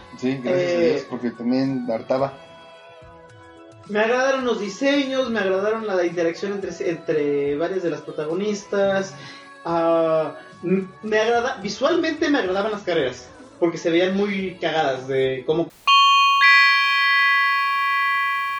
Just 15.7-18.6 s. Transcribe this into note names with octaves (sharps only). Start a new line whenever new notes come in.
C#6 F7 G7
G#6 B6 D7